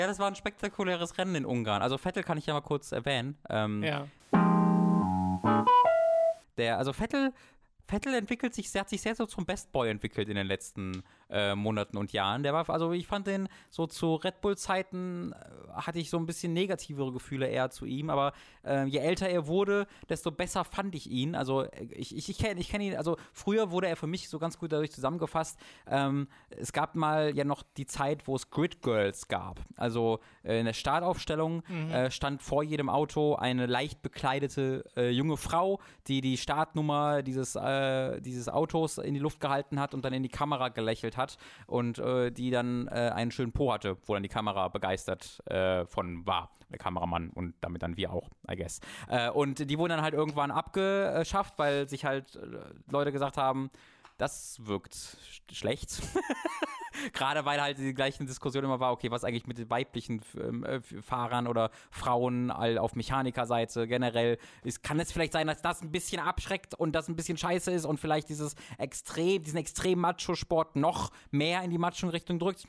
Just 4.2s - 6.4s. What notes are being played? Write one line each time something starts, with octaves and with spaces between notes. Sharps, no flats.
F3 G#3 A#3 D#4 G4
F#2
A2 A3 D4 G#4
B4
E5 F5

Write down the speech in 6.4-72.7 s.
Der, also Vettel, Vettel entwickelt sich, hat sich sehr so zum Best Boy entwickelt in den letzten äh, Monaten und Jahren. Der war, also ich fand den so zu Red Bull-Zeiten äh, hatte ich so ein bisschen negativere Gefühle eher zu ihm, aber äh, je älter er wurde, desto besser fand ich ihn. Also äh, ich, ich, ich kenne ich kenn ihn, also früher wurde er für mich so ganz gut dadurch zusammengefasst. Ähm, es gab mal ja noch die Zeit, wo es Grid Girls gab. Also äh, in der Startaufstellung äh, stand vor jedem Auto eine leicht bekleidete junge Frau, die die Startnummer dieses, äh, dieses Autos in die Luft gehalten hat und dann in die Kamera gelächelt hat und äh, die dann äh, einen schönen Po hatte, wo dann die Kamera begeistert äh, von war, der Kameramann und damit dann wir auch, I guess. Äh, und die wurden dann halt irgendwann abgeschafft, weil sich halt Leute gesagt haben, das wirkt sch schlecht. Gerade weil halt die gleichen Diskussion immer war, okay, was eigentlich mit den weiblichen ähm, äh, Fahrern oder Frauen all auf Mechanikerseite generell ist, kann es vielleicht sein, dass das ein bisschen abschreckt und das ein bisschen scheiße ist und vielleicht dieses extrem, diesen extrem Macho-Sport noch mehr in die Macho-Richtung drückt?